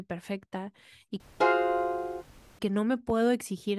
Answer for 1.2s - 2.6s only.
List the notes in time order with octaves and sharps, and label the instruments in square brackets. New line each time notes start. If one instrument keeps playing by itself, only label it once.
[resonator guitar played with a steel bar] F4 F#4 G#4 C5 F5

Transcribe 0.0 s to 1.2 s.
perfecta y